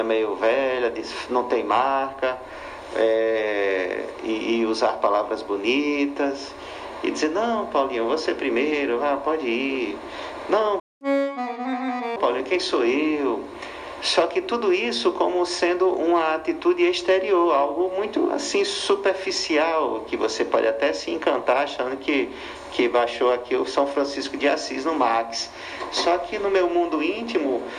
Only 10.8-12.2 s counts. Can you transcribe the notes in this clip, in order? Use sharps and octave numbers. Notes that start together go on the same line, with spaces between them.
C#4
B3
A#3
B3
C4
B3
C4
B3
A#3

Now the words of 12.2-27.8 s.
Paulinho, quem sou eu? Só que tudo isso como sendo uma atitude exterior, algo muito assim superficial, que você pode até se encantar achando que, que baixou aqui o São Francisco de Assis no Max. Só que no meu mundo íntimo,